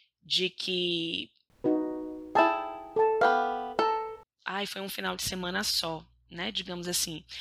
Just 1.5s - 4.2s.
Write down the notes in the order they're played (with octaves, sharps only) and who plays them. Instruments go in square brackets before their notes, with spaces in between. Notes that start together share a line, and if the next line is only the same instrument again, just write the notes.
[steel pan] D#4 F#4 B4
[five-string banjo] E4 G#4 [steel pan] G5 A5 E6
[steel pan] A4 A5
[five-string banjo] B3 G4 F5 [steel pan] B4
[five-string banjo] A4 [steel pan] A5 A#5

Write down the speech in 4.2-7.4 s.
ai, foi um final de semana só né, digamos assim.